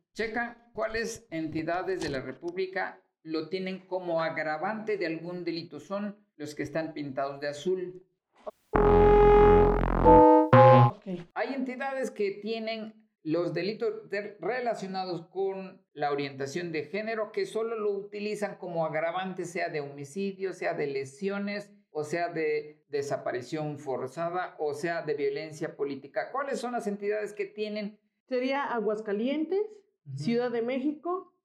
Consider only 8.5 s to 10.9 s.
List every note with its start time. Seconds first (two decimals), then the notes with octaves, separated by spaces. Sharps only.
8.75 F1 G#4
10.05 D#4 B4 A5
10.53 B2 C5 G#5 C6